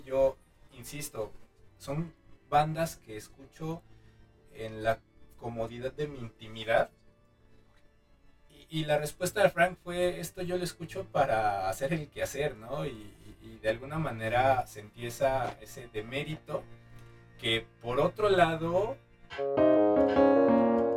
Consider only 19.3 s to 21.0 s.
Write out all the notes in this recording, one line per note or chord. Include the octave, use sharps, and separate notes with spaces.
C#3
C3 D#4
G#2
G#2 C#4
G#2 C#4
A#2
A#3
C#4